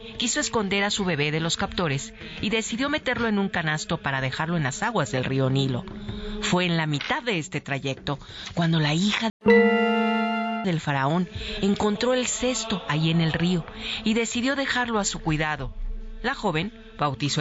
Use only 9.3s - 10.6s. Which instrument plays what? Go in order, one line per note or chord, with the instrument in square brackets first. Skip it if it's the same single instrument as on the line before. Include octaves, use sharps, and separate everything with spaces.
[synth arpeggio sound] G#3 A#4 B6 [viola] A3 F5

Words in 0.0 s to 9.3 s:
quiso esconder a su bebé de los captores y decidió meterlo en un canasto para dejarlo en las aguas del río Nilo. Fue en la mitad de este trayecto cuando la hija